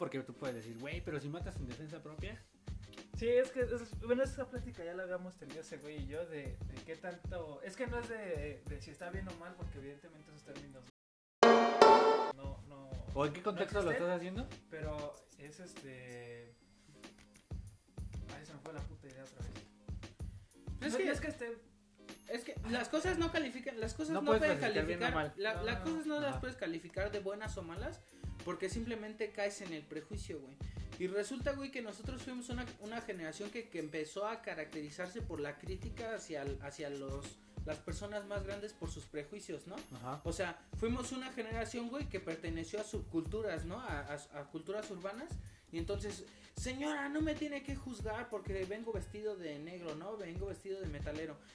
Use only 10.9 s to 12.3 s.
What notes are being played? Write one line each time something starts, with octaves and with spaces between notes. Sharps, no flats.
A#3
A4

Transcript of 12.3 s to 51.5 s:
no... no ¿O en qué contexto no lo estás haciendo? Pero es este... Ay, se me fue la puta idea otra vez. Es No, que- no es que esté... Es que las cosas no califican, las cosas No no, pueden calificar, mal. la- No, las no, cosas no las puedes calificar de buenas o malas porque simplemente caes en el prejuicio, güey. Y resulta, güey, que nosotros fuimos una, una generación que, que empezó a caracterizarse por la crítica hacia, hacia los, las personas más grandes por sus prejuicios, ¿no? Ajá. O sea, fuimos una generación, güey, que perteneció a subculturas, ¿no? A, a- a culturas urbanas. Y entonces, señora, no me tiene que juzgar porque vengo vestido de negro, ¿no? Vengo vestido de metalero.